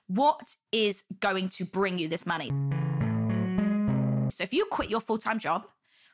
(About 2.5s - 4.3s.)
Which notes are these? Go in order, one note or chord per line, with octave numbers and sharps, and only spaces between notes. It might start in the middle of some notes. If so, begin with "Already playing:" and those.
Already playing: C#3
E3
A2
F#3
G#3
C3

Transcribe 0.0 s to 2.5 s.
What is going to bring you this money?